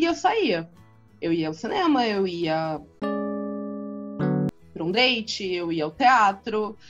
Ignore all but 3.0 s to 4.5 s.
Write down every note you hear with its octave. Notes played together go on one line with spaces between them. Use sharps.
G#3 C#4 G#4 D5
D3 F#3 B3